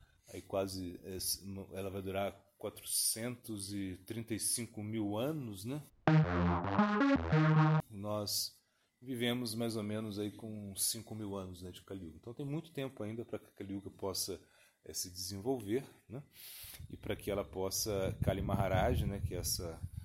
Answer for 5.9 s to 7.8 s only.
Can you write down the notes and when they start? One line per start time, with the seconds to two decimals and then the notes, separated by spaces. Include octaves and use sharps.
6.07 D#3
6.24 F2
6.64 G2
6.78 G#3
7.00 C#4
7.16 E2
7.32 D#3
7.56 D#3